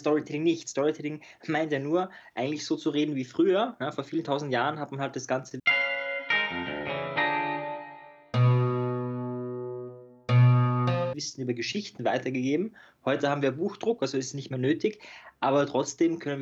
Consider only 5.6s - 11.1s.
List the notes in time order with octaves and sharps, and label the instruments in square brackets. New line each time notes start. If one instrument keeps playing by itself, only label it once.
[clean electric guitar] C#4 B4 F5
G#3 D#4 A#4
F2
D2
C#3 E3
D3 D4 F4 G4 G#4 A#5
[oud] B2
B2
F3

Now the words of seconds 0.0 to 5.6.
Storytelling nicht. Storytelling meint ja nur, eigentlich so zu reden wie früher. Ja, vor vielen tausend Jahren hat man halt das ganze